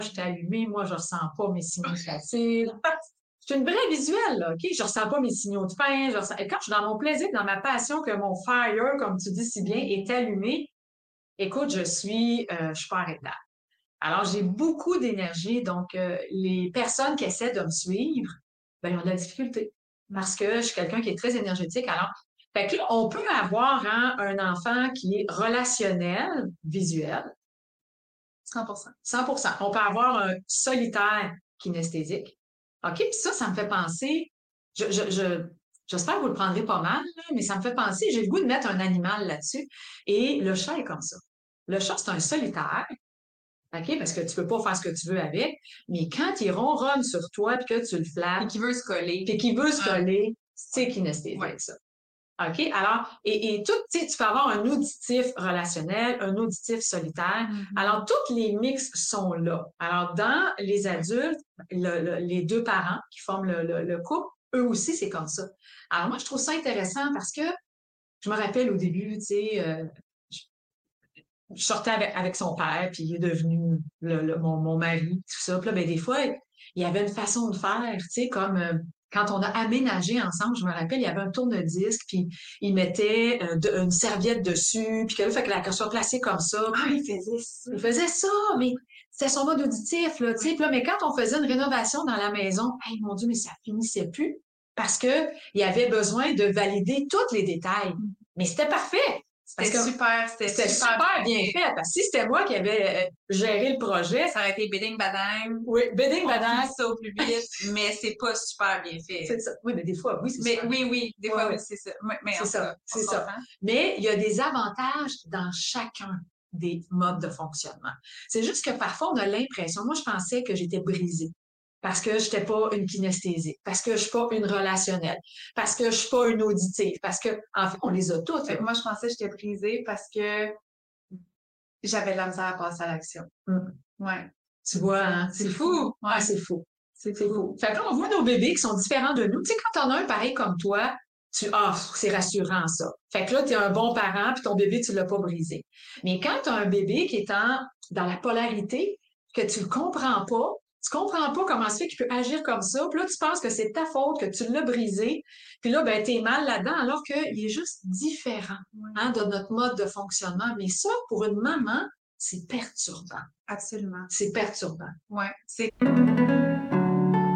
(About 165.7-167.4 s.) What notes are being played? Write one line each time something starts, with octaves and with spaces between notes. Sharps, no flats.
B3
E2 B2 G#3 C#4
B3
A3
B3
C#4
D2 D3 F#3
A4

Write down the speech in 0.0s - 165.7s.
je suis allumée, moi, je ressens pas mes signaux faciles. C'est une vraie visuelle, là, OK? Je ressens pas mes signaux de faim, je ressens... Et quand je suis dans mon plaisir, dans ma passion, que mon fire, comme tu dis si bien, est allumé, écoute, je suis, euh, je suis pas arrêtable. Alors, j'ai beaucoup d'énergie. Donc, euh, les personnes qui essaient de me suivre, ben, ils ont de la difficulté parce que je suis quelqu'un qui est très énergétique. Alors, fait que on peut avoir hein, un enfant qui est relationnel, visuel. 100%. 100%. On peut avoir un solitaire kinesthésique. OK? Puis ça, ça me fait penser, je, je, je, j'espère que vous le prendrez pas mal, mais ça me fait penser, j'ai le goût de mettre un animal là-dessus. Et le chat est comme ça. Le chat, c'est un solitaire. OK? Parce que tu peux pas faire ce que tu veux avec. Mais quand il ronronne sur toi puis que tu le flattes. Et qu'il veut se coller. Puis qu'il veut se coller, c'est kinesthésique, ça. OK? Alors, et, et tout, tu peux avoir un auditif relationnel, un auditif solitaire. Mhm. Alors, tous les mix sont là. Alors, dans les adultes, le- le- les deux parents qui forment le, le- le couple, eux aussi, c'est comme ça. Alors, moi, je trouve ça intéressant parce que je me rappelle au début, tu sais, euh, je, sortais avec, avec son père, puis il est devenu le, le- mon, mon mari, tout ça. Puis là, ben, des fois, il y avait une façon de faire, tu sais, comme euh, quand on a aménagé ensemble, je me rappelle, il y avait un tourne-disque, puis il mettait euh, de- une serviette dessus, puis que là, fait que la soit placée comme ça. Ah, il faisait ça. Il faisait ça, mais c'était son mode auditif, là, tu sais. Là, mais quand on faisait une rénovation dans la maison, hey, mon Dieu, mais ça finissait plus parce que il y avait besoin de valider tous les détails. Mais c'était parfait. C'était super, c'était super bien fait. Parce que si c'était moi qui avais euh, géré le projet, Ça aurait été bidding badang. oui, bidding badang, ça au plus vite, mais c'est pas super bien fait. c'est ça. Oui, mais des fois, oui, c'est Mais super. oui, oui, des fois, ouais. oui, c'est ça. Mais, C'est ça, c'est ça. comprend. Mais il y a des avantages dans chacun des modes de fonctionnement. C'est juste que parfois, on a l'impression, moi, je pensais que j'étais brisée parce que j'étais pas une kinesthésique, parce que je suis pas une relationnelle, parce que je suis pas une auditive, parce que, en fait, on les a toutes. Fait là. que moi, je pensais que j'étais brisée parce que j'avais de la misère à passer à l'action. Hum. Ouais. Tu vois, hein? C'est fou. Ah, c'est fou. C'est fou. Fait que là, on voit nos bébés qui sont différents de nous. Tu sais, quand t'en as un pareil comme toi, tu, ah, c'est rassurant, ça. Fait que là, t'es un bon parent, puis ton bébé, tu l'as pas brisé. Mais quand t'as un bébé qui est en, dans la polarité, que tu le comprends pas, tu comprends pas comment se fait qu'il peut agir comme ça, puis là, tu penses que c'est ta faute, que tu l'as brisé, puis là, ben, t'es mal là-dedans, alors qu'il est juste différent, hein, de notre mode de fonctionnement. Mais ça, pour une maman, c'est perturbant. Absolument. C'est perturbant. Ouais. C'est